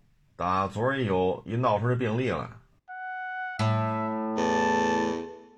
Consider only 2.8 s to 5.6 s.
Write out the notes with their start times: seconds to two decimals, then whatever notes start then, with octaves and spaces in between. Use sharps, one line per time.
2.90 F#5
3.59 A2 E5
4.37 E2 A5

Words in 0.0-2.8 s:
打昨儿一有一闹出这病例来，